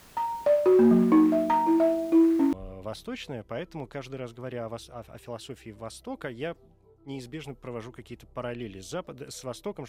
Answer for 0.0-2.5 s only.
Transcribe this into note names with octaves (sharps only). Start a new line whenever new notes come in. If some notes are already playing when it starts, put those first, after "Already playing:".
A#5
D5
F#4
A#3
F#3
D#4
E5
A#5
E4
E5
E4
C#4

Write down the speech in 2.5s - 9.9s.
э, восточная, поэтому каждый раз говоря о, о, о философии Востока, я неизбежно провожу какие-то параллели с, запада, с Востоком,